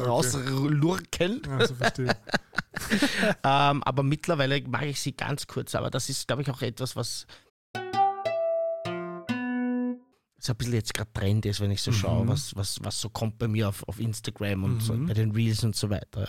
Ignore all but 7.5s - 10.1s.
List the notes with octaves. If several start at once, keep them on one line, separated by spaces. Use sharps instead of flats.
F#4
G4
E5
F3
B3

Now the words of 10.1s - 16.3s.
so ein bisschen jetzt gerade Trend ist, wenn ich so schaue, was, was, was so kommt bei mir auf, auf Instagram und so, bei den Reels und so weiter.